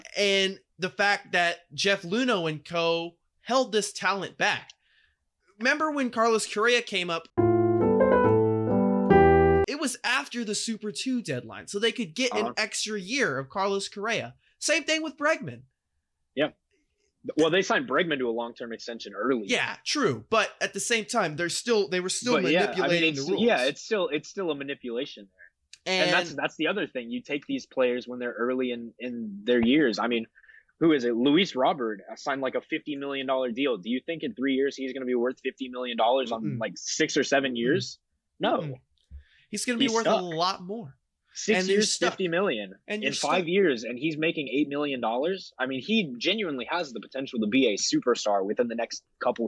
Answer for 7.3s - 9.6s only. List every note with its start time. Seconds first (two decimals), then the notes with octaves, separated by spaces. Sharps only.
7.37 A2 F4
7.80 G3 B3 A4
8.00 C5
8.12 B4
8.24 A2 A4
8.67 G3 B3
9.10 E2 G4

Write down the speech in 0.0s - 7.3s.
And the fact that Jeff Luhnow and co held this talent back. Remember when Carlos Correa came up?